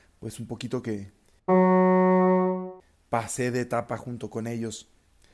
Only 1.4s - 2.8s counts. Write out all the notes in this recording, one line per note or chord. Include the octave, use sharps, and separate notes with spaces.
F#3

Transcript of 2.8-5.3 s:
pasé de etapa junto con ellos.